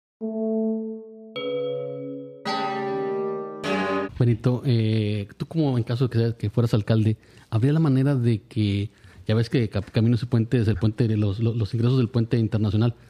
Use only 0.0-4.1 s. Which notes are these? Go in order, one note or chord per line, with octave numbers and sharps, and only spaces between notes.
A3
C#3 B4
C#3 G3 A3 G5 A5
D#2
F#2 G3 G#3